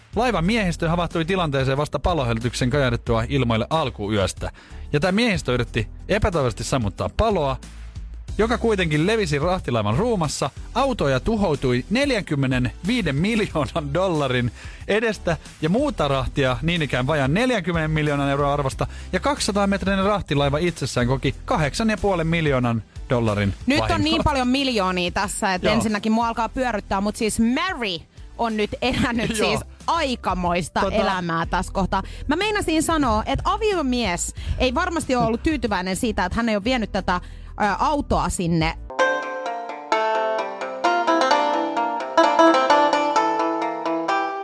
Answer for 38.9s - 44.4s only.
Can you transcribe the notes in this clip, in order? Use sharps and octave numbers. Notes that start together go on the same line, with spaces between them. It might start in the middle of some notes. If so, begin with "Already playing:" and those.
Already playing: C3
D3 C5
D3
A#3
D3
A3 A4
C3
G3
C3
A#3 F4
C3 E4
C4
A#3 D4
E3
A#3
C3
E4
A#3 D4
E4
C3
C4
E3 D4
E3 D4
E3 A4
E3
A#3
E3
E3 G4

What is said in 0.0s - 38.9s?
laivan miehistö havahtui tilanteeseen vasta palohälytyksen kajahdettua ilmoille alkuyöstä. Ja tämä miehistö yritti epätoivoisesti sammuttaa paloa, joka kuitenkin levisi rahtilaivan ruumassa. Autoja tuhoutui 45 miljoonan dollarin edestä ja muuta rahtia niin ikään vajan 40 miljoonan euroa arvosta. Ja 200 metrinen rahtilaiva itsessään koki 8,5 miljoonan dollarin Nyt vahinkoa. on niin paljon miljoonia tässä, että Joo. ensinnäkin mua alkaa pyörryttää, mutta siis Mary on nyt elänyt siis aikamoista Tota- elämää tässä kohtaa. Mä meinasin sanoa, että aviomies ei varmasti ole ollut tyytyväinen siitä, että hän ei ole vienyt tätä ö, autoa sinne